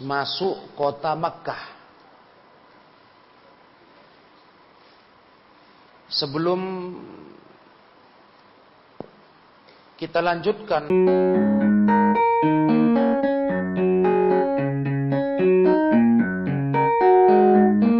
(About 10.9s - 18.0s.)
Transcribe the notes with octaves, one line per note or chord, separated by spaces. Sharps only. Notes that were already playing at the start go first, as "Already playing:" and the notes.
Already playing: F#3
C#4
G#2
G#2
A#4
A#4
D#3
A#3
C#4
C#4
F#2
F#3
G#4
C#4
C#3
C#3
C#4
F#3
D#4
A#2
F#2
C#3
A#4
F#4
G#3
G#2
A#3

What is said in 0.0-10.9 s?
masuk kota Makkah. Sebelum kita lanjutkan